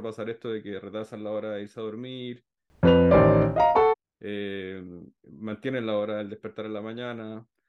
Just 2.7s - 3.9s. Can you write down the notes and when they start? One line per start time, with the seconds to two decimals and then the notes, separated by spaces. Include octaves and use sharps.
2.83 F2 B4 F7
3.11 A1 D#3 C5 D5
3.56 D#5 F5 A#5
3.75 A4 F#5 A5 C#6